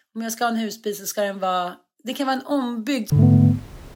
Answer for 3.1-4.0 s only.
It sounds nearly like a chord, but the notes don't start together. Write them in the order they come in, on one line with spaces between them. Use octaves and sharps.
D3 G#2 A3 B3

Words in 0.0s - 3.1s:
om jag ska ha en husbil så ska den vara det kan vara en ombyggd